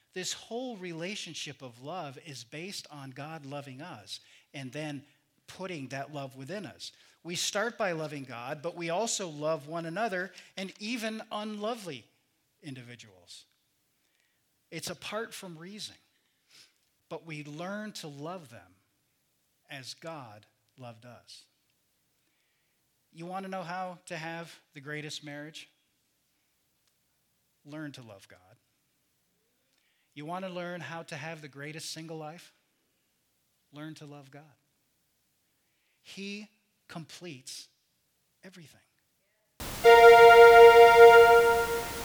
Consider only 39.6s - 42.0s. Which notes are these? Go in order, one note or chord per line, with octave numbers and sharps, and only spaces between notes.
A#4 F5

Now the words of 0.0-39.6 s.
this whole relationship of love is based on God loving us and then putting that love within us. We start by loving God, but we also love one another and even unlovely individuals. It's apart from reason, but we learn to love them as God loved us. You want to know how to have the greatest marriage? Learn to love God. You want to learn how to have the greatest single life? Learn to love God. He completes everything.